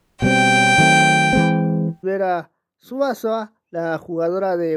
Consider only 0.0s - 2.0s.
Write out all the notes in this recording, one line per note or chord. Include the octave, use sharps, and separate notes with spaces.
B2 G3 C4 G5
D#3 F#3 A3 C4
E3 G#3 C4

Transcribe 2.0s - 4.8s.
ver a Suazoa, la jugadora de